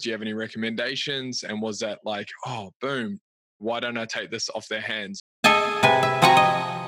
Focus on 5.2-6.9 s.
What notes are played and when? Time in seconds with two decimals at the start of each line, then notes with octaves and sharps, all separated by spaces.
5.44 G#4 A4 D#5 G#5 A5
5.83 C3 B4 G#5
6.03 E5
6.22 F3 C4 F#4 F#5 G#5 A#5
6.37 D#5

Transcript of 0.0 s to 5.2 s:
Do you have any recommendations? And was that like, oh, boom, why don't I take this off their hands?